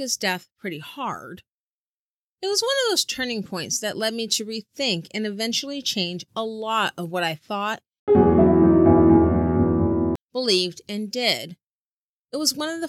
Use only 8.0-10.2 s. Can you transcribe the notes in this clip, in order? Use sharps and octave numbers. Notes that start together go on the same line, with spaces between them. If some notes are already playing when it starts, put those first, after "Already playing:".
G#4
E2 F#3 F#4
F#3 E4
F#3 D#4
E2 E4
E2
F#3
E2
E2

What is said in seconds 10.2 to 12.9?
believed, and did. It was one of the